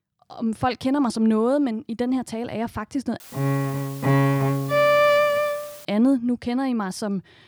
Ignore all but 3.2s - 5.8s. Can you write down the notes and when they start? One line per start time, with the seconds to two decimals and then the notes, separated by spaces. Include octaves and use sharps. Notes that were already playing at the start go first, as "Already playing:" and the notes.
3.35 C#3
4.04 C#3
4.71 D5